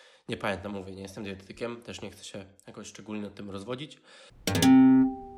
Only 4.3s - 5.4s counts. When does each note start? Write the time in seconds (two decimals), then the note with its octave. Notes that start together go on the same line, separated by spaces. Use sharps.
4.47 G2
4.55 E2
4.62 C3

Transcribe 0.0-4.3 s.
Nie pamiętam, mówię, nie jestem dietetykiem, też nie chcę się jakoś szczególnie nad tym rozwodzić.